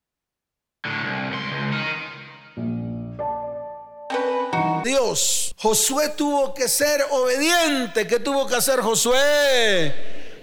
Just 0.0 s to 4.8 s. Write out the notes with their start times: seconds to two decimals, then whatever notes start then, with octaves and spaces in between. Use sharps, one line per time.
0.85 A2 D3
1.03 C2
1.31 C#2 C6
1.52 C#2
1.73 D#4 A#4
2.57 A#1
3.19 D5 A5
4.10 C4 C#4 B4
4.53 D#3 E3 D#4 F#4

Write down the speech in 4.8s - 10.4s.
Dios. Josué tuvo que ser obediente. ¿Qué tuvo que hacer Josué?